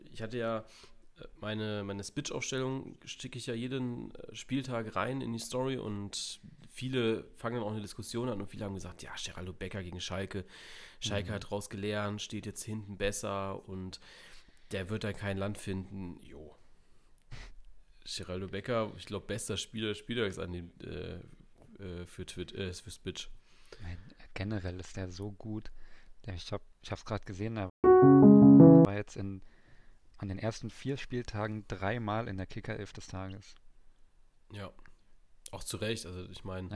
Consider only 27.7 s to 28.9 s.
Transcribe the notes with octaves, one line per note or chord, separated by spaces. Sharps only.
F#4
C#3
G#3
C#3
E3